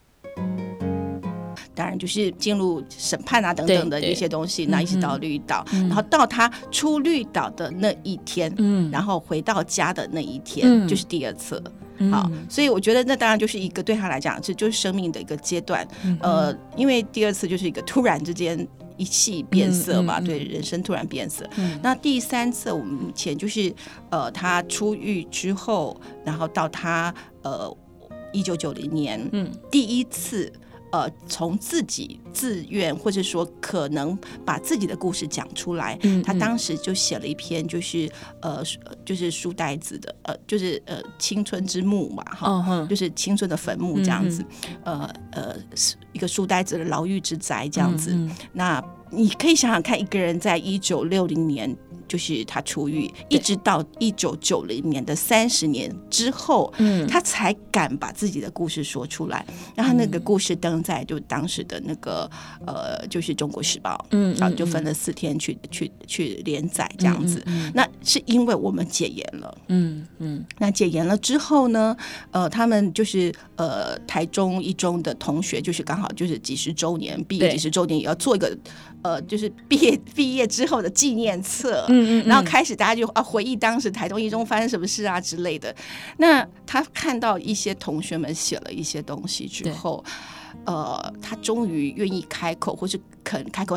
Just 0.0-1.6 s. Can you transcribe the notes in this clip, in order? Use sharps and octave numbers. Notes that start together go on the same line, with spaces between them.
C#5
G#2 F#3 B4
A#4
F#2 C#3 G#3
G#2 F3 G#3 B4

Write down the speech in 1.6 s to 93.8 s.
当然就是进入审判啊等等的一些东西，那一直到绿岛，嗯、然后到他出绿岛的那一天，嗯，然后回到家的那一天，嗯、就是第二次。好，所以我觉得那当然就是一个对他来讲，这就是生命的一个阶段。嗯、呃，因为第二次就是一个突然之间一气变色嘛，嗯嗯、对人生突然变色。嗯、那第三次我们目前就是呃，他出狱之后，然后到他呃一九九零年，嗯，第一次。呃，从自己自愿或者说可能把自己的故事讲出来，嗯嗯、他当时就写了一篇，就是呃，就是书呆子的，呃，就是呃，青春之墓嘛，哈，就是青春的坟墓这样子，呃呃，一个书呆子的牢狱之灾这样子。那你可以想想看，一个人在一九六零年。就是他出狱，一直到一九九零年的三十年之后，嗯，他才敢把自己的故事说出来。然后他那个故事登在就当时的那个呃，就是《中国时报》，嗯，然后就分了四天去去去连载这样子。那是因为我们解严了，嗯嗯。那解严了之后呢，呃，他们就是呃台中一中的同学，就是刚好就是几十周年毕业几十周年，也要做一个呃，就是毕业毕业之后的纪念册。嗯，然后开始大家就啊回忆当时台中一中发生什么事啊之类的。那他看到一些同学们写了一些东西之后，呃，他终于愿意开口，或是肯开口。